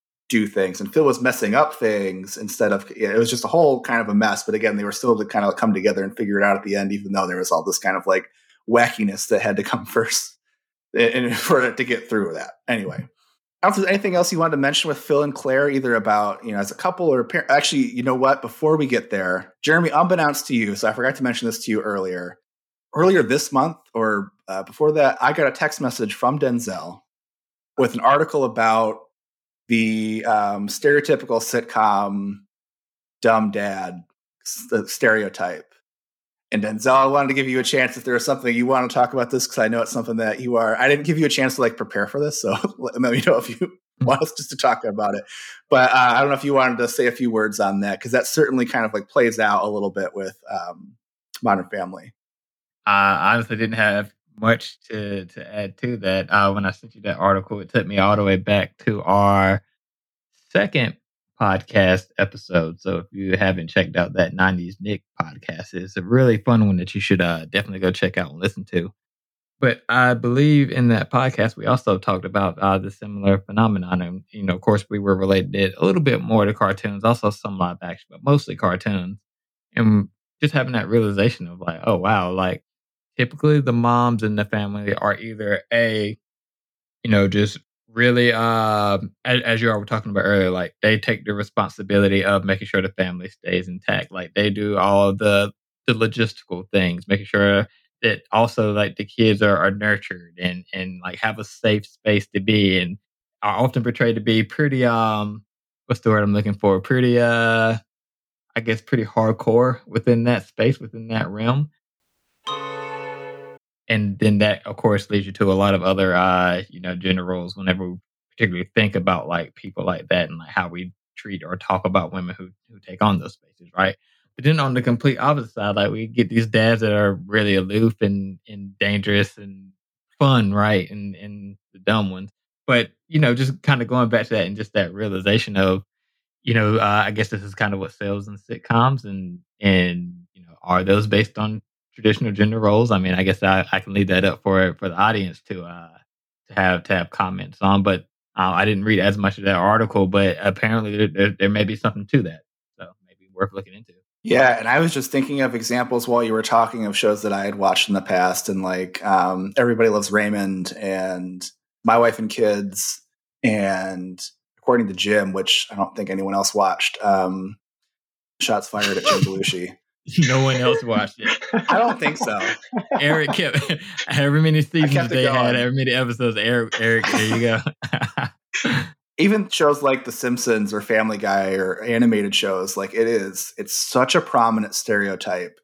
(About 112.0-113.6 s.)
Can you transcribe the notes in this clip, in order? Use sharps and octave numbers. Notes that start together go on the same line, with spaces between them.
C#3 A4 B4 C6 D#6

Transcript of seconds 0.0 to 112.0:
do things and phil was messing up things instead of it was just a whole kind of a mess but again they were still to kind of come together and figure it out at the end even though there was all this kind of like wackiness that had to come first in it to get through that anyway I don't know if there's anything else you wanted to mention with Phil and Claire, either about, you know, as a couple or par- actually, you know what? Before we get there, Jeremy, unbeknownst to you, so I forgot to mention this to you earlier. Earlier this month or uh, before that, I got a text message from Denzel with an article about the um, stereotypical sitcom dumb dad stereotype. And Denzel, I wanted to give you a chance if there was something you want to talk about this because I know it's something that you are. I didn't give you a chance to like prepare for this, so let me know if you want us just to talk about it. But uh, I don't know if you wanted to say a few words on that because that certainly kind of like plays out a little bit with um, Modern Family. I honestly didn't have much to to add to that. Uh, when I sent you that article, it took me all the way back to our second podcast episode. So if you haven't checked out that 90s Nick podcast, it's a really fun one that you should uh, definitely go check out and listen to. But I believe in that podcast, we also talked about uh, the similar phenomenon. And, you know, of course, we were related a little bit more to cartoons, also some live action, but mostly cartoons. And just having that realization of like, oh, wow, like typically the moms in the family are either a you know just really uh as, as, you all were talking about earlier like they take the responsibility of making sure the family stays intact. Like they do all the the logistical things making sure that also like the kids are, are nurtured and and like have a safe space to be and are often portrayed to be pretty um what's the word i'm looking for? Pretty uh i guess pretty hardcore within that space within that realm